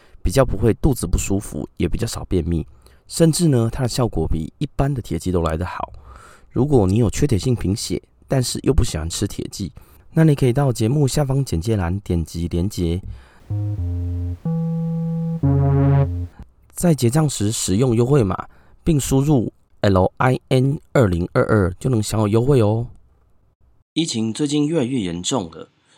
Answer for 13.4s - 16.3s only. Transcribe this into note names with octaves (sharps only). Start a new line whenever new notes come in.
G#2
F2
E3
F2 C#3